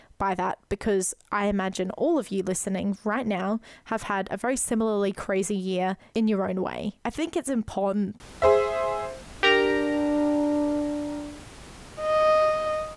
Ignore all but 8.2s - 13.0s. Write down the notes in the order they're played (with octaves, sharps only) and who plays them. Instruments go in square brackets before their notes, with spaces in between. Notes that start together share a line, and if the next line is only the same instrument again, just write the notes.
[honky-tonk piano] G#4 C5 E5
[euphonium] D4 [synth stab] G4 A#4 A#5
[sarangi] D#5